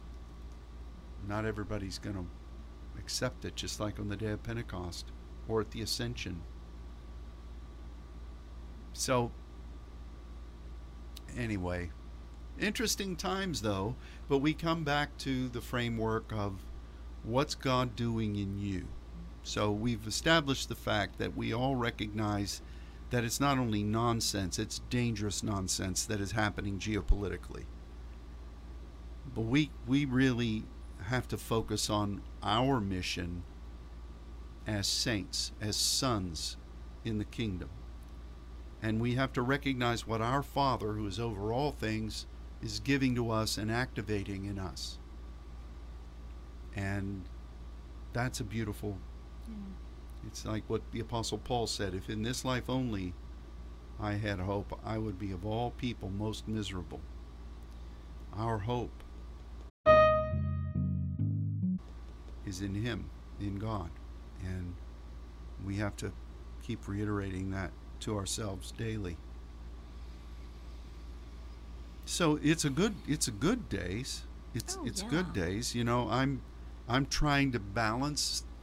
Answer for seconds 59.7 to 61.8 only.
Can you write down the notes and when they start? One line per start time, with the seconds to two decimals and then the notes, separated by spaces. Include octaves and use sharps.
59.87 C#2 B2 G#3 B3 D#5
60.31 F2 C#3 G#3
60.75 F2 C#3 F#3 B3
61.19 G#2 D#3 A#3 C#4
61.62 F#3